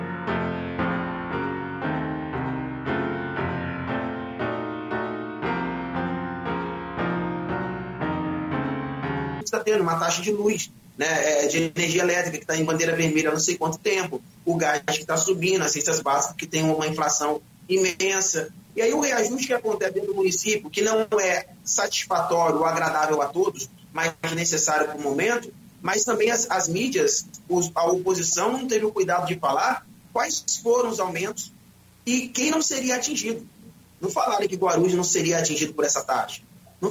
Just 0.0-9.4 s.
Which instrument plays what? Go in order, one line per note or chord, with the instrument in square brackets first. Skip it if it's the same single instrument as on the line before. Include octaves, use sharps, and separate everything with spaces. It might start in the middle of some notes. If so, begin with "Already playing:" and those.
Already playing: [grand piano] F#1 F#2 F3 A#3
F2 C3 F3 A3
A#1 A2 F3 C4 F4
F#2 C#3 F#3 A#3
D#2 D#3 A3 C4
C2 C3 D#3
F#2 C#3 A3 C4 F4
F#1 F2 C3
A#2 A3 C4
A#2 A3 D#4 F#4
A#2 A3 D#4 F#4
C2 C3 F3 A#3
F#2 F3 C4
C#2 C#3 F3 A#3
C2 A#2 F3 A#3 D#4
C2 A#2 F#3
F#1 F2 D#3 A#3 D#4
C#2 C#3 A3 C4
D#2 C#3 F#3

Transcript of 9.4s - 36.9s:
que está tendo, uma taxa de luz, né, é, de energia elétrica que está em bandeira vermelha há não sei quanto tempo, o gás que está subindo, as cestas básicas que tem uma inflação imensa. E aí o reajuste que acontece dentro do município, que não é satisfatório ou agradável a todos, mas necessário para o momento, mas também as, as mídias, os, a oposição não teve o cuidado de falar quais foram os aumentos e quem não seria atingido. Não falaram que Guarulhos não seria atingido por essa taxa. Não